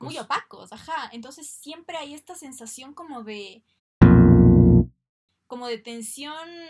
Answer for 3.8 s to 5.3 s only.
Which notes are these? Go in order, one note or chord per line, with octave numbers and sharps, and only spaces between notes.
B1 F2 A#2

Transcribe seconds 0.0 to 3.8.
muy opacos, ajá. Entonces siempre hay esta sensación como de,